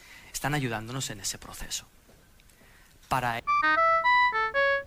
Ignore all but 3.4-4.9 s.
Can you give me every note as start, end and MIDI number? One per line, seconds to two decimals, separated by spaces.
3.48 3.62 86
3.62 3.74 63
3.77 3.99 76
4.04 4.28 83
4.33 4.47 69
4.55 4.76 73